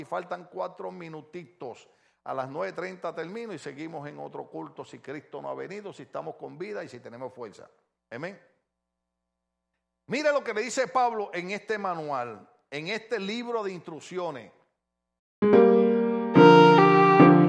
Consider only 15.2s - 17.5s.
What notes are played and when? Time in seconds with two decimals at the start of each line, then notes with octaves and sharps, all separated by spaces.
15.42 G#3
15.53 G3 A#3
16.35 D3 F3 A#4
16.78 G4
17.19 D3 F3